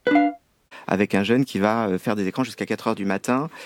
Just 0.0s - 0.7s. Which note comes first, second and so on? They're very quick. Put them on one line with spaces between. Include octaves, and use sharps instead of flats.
B4 D4 F5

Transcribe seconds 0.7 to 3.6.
avec un jeune qui va faire des écrans jusqu'à 4 heures du matin,